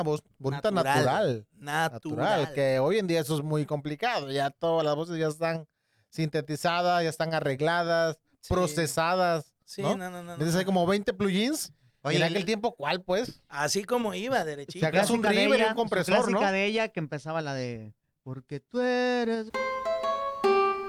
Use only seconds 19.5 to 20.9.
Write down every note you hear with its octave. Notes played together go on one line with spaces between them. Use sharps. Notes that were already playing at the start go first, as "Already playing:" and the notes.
C5
E5
C#5
G4